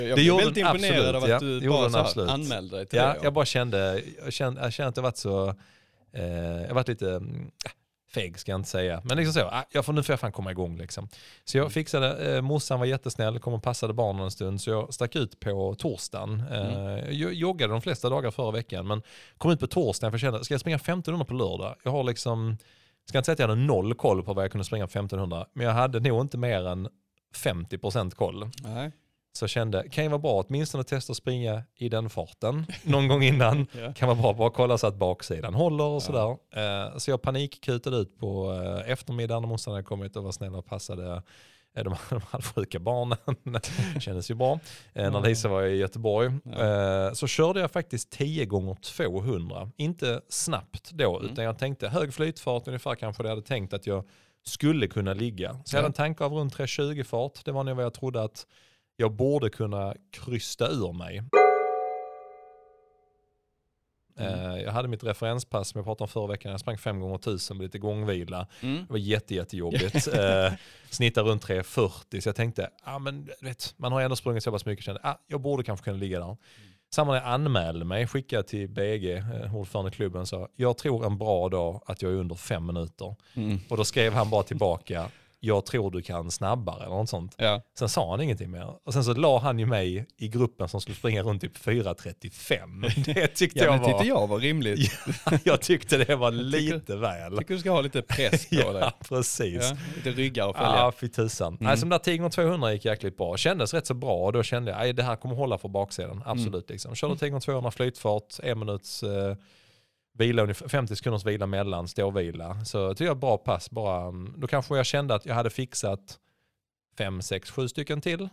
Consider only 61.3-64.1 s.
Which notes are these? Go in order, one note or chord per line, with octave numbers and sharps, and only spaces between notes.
G#4 A4 C5 D5 F#5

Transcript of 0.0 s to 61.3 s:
Jag Det blev väldigt imponerad absolut, av ja. att du bara så absolut. anmälde dig till Ja, det. jag bara kände, jag kände, jag kände att jag varit så, eh, jag varit lite mm, feg ska jag inte säga. Men liksom så, ah, jag får, nu får jag fan komma igång liksom. Så jag fixade, eh, morsan var jättesnäll, kom och passade barnen en stund. Så jag stack ut på torsdagen. Eh, jag joggade de flesta dagar förra veckan. Men kom ut på torsdagen för jag kände, ska jag springa 1500 på lördag? Jag har liksom, ska inte säga att jag hade noll koll på vad jag kunde springa på 1500. Men jag hade nog inte mer än 50% koll. Nej. Så kände, kan ju vara bra att åtminstone testa att springa i den farten någon gång innan. Ja. Kan vara bra att bara kolla så att baksidan håller och sådär. Eh, så jag panikkutade ut på eh, eftermiddagen när morsan hade kommit och var snäll och passade de, de halvsjuka barnen. Kändes ju bra. Eh, när. Lisa var i Göteborg. Eh, så körde jag faktiskt 10 gånger 200. Inte snabbt då, Mm. utan jag tänkte hög flytfart ungefär kanske det jag hade tänkt att jag skulle kunna ligga. Så jag hade en tanke av runt 320 fart. Det var nog vad jag trodde att jag borde kunna krysta ur mig.